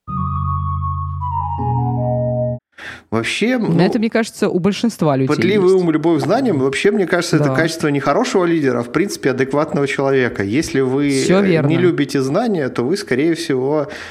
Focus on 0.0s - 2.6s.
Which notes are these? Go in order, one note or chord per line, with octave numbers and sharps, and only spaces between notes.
F2 C#3 F#3 D#6
C#6
D#6
C#6
B5
A#5
G#5
A#5
B2 A#3 C#4 G#4 G#5
F#5
D#5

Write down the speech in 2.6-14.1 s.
Вообще, ну, это, мне кажется, у большинства людей Пытливый есть. ум, любовь к знаниям, вообще, мне кажется, да. это качество не хорошего лидера, а, в принципе, адекватного человека. Если вы не любите знания, то вы, скорее всего,